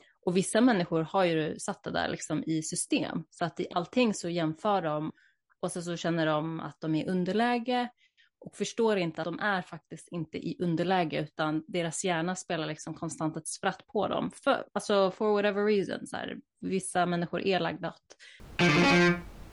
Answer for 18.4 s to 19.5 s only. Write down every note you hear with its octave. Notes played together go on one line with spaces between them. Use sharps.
F3
D3
F3
C#4
F3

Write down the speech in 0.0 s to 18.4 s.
Och vissa människor har ju satt det där liksom i system, så att i allting så jämför de och så, så känner de att de är i underläge och förstår inte att de är faktiskt inte i underläge, utan deras hjärna spelar liksom konstant ett spratt på dem. För, alltså for whatever reason, så här, vissa människor är lagda åt